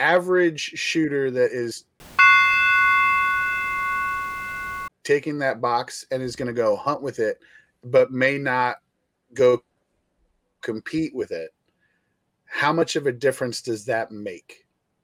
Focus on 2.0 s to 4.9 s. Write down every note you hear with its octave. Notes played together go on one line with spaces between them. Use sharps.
C#6 F#6 C7 E7